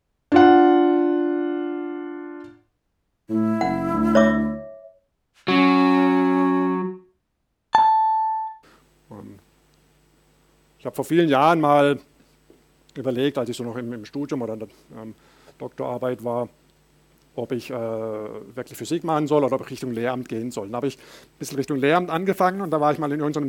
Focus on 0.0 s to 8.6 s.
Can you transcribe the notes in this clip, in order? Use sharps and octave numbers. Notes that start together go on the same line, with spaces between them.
D4 F4 F#5
A2 E4
F#1 F#5
D2
C#5 E5 D6
F#3 C#4
A5